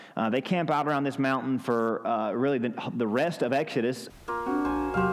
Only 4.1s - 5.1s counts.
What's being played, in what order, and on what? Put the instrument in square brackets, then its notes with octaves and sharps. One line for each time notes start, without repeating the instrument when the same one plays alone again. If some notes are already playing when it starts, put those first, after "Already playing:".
[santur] A#3 F4
[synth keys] C4 [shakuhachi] D4 [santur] F#4
[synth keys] A#1 [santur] C5 G#5
[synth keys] E2 C3 F#3 [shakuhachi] G4 [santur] C5 F5